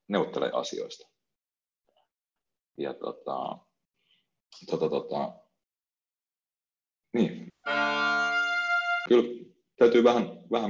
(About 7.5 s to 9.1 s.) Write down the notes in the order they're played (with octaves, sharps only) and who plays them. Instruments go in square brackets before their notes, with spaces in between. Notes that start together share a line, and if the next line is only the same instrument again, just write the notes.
[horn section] D3 A3 D4 F5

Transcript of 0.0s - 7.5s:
neuvottelee asioista. Ja tota, tota, tota, niin,